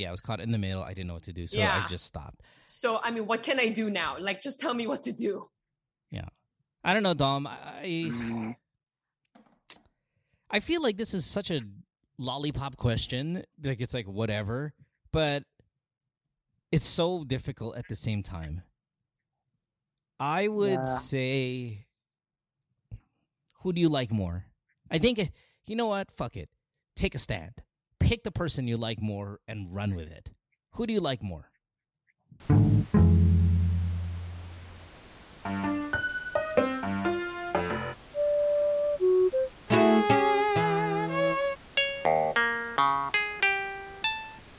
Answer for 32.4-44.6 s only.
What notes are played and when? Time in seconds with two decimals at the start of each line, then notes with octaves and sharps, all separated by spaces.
32.50 A1 G#2 D3
32.94 F2 E3 G#3
35.45 G2
35.64 D4
35.93 F#6
36.35 D#5
36.57 C4
36.83 G2
37.05 F4
37.55 F2
37.70 F1
38.15 D5
39.00 F#4
39.33 C5
39.70 A3 E4 F#4 G#4
40.10 C#4 G4
40.56 E3
41.11 C#5
41.77 C#5
42.05 D#2
42.36 A#3
42.78 C#3
43.14 G#4
43.43 G4
44.04 A5